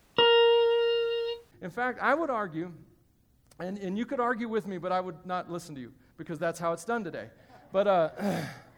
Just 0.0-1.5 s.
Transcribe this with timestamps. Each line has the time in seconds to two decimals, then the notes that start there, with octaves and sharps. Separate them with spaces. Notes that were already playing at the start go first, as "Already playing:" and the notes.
0.18 A#4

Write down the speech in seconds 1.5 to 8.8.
In fact, I would argue, and, and you could argue with me, but I would not listen to you because that's how it's done today. But uh,